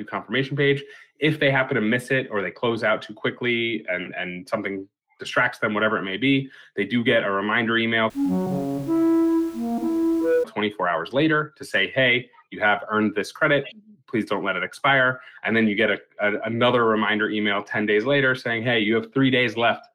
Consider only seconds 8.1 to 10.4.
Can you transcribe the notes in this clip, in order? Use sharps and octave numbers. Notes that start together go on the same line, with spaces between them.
C#4
F#3
C#3
E4
A#3
E4
B4